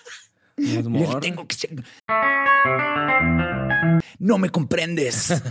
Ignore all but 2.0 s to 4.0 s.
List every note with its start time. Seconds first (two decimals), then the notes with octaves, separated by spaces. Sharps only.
2.09 A3
2.22 C#4
2.46 C#5
2.65 C3
2.79 D4
2.96 D3
3.08 C4
3.20 E2
3.39 F3
3.52 C2
3.70 G#5
3.83 E3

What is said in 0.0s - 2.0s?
Morras. tengo que ser-